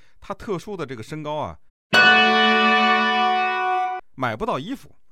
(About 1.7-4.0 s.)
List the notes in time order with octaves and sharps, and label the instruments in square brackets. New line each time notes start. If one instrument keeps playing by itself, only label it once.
[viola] A3 D5 [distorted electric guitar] F#4 [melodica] F#5 B5 D6 [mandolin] F#6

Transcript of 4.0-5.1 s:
买不到衣服，